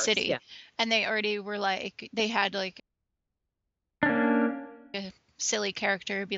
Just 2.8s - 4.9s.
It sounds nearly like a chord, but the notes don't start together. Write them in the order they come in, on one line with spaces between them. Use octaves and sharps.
D4 C#4 A#3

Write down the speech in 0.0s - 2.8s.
City, yeah. and they already were like they had like